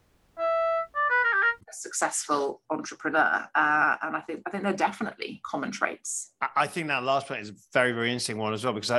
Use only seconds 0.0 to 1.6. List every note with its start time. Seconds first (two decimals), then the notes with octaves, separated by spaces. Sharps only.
0.39 E5
0.95 D5
1.10 B4
1.24 A#4
1.33 G4
1.42 A#4